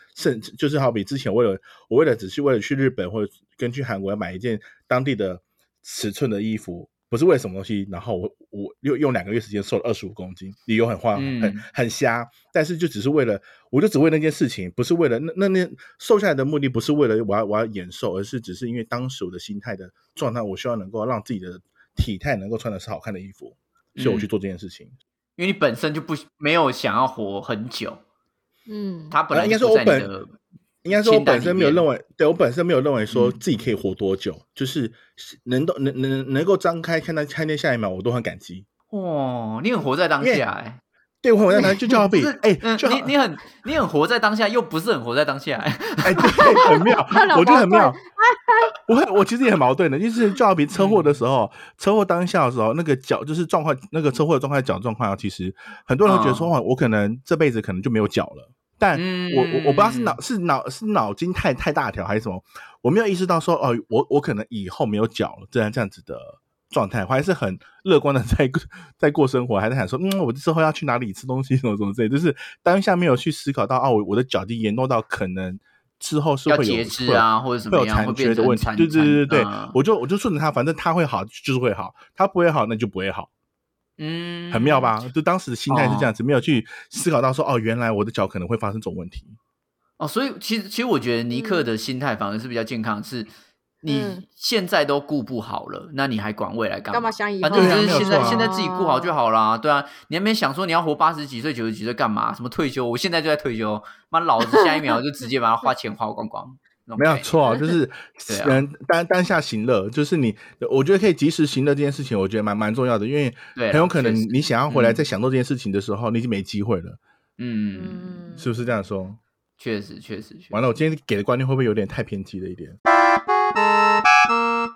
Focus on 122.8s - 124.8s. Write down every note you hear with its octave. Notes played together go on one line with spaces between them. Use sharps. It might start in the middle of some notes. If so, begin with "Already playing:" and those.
E4 F4 D5 E5 G5
F#4 G#4
G#3 A4 A#5 E6
F#5 G#5 D6 E6
A#3 E6